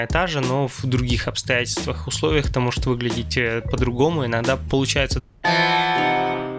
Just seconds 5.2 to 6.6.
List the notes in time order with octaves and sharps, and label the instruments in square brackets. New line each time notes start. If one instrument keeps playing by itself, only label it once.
[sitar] E3 F3 [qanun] D#5 [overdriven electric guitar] F#5 [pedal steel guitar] A5
[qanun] C3 D#4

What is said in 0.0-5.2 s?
и та же, но в других обстоятельствах, условиях это может выглядеть э, по-другому, иногда получается